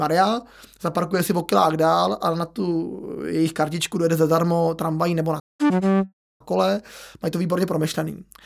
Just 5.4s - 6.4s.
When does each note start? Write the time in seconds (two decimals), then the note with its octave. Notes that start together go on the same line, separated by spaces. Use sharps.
5.61 D4
5.71 F#3
5.82 G3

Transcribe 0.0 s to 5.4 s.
Maria, zaparkuje si o kilák dál a na tu jejich kartičku dojede zadarmo tramvají nebo na